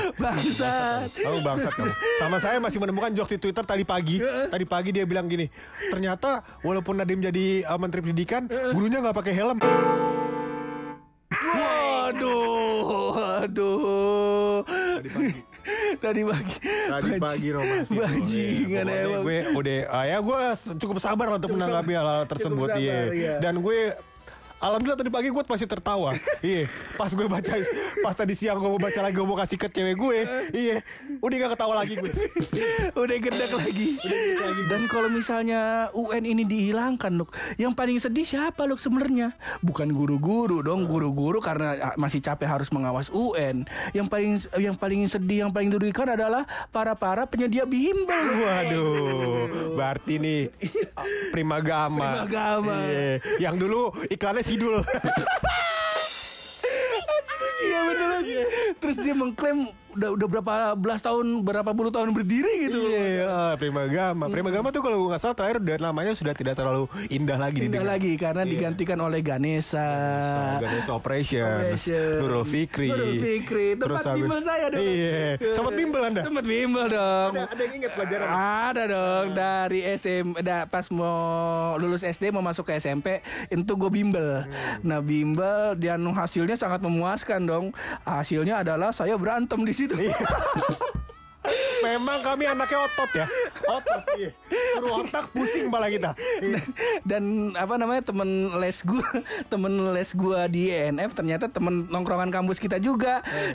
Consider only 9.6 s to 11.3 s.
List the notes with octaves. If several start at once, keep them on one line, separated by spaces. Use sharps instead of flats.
D3 F3 A#3 B3 D4 A4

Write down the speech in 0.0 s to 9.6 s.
Bangsat. Kamu bangsat kamu. Sama saya masih menemukan jokes di Twitter tadi pagi. Tadi pagi dia bilang gini, ternyata walaupun Nadiem jadi uh, Menteri Pendidikan, gurunya nggak pakai helm.